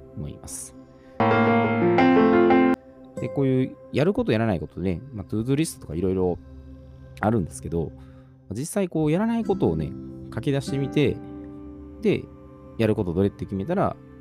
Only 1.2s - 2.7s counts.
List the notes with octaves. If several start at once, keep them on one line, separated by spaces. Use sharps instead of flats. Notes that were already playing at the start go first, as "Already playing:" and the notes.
Already playing: A2 A#3
A#3
A#3
A#3
F3
C4
A3
F4
C4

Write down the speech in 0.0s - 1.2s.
思います。